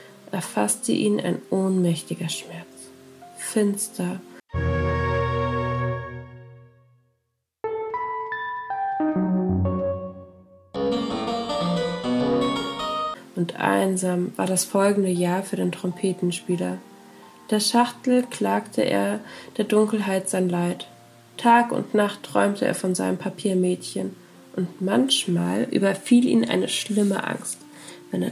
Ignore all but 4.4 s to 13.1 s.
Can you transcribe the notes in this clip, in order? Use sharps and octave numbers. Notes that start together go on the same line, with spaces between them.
E2 B2 D#3 A#4 C#5
A4
B5
A6
G5
D#4
F#3
F#2
C#5
C#2
A#3
A2
A#3
D4
F3
B4
B2
C#2
C#5
A#4
D#5